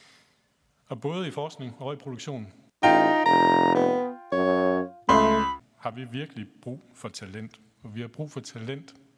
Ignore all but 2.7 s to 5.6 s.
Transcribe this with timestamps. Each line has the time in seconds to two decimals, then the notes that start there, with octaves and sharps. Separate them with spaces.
2.83 A1 D#4 F4 G5
3.25 F1 A#5
3.75 B3
4.32 F#2 C#5
5.09 C#2 A3 B5 C6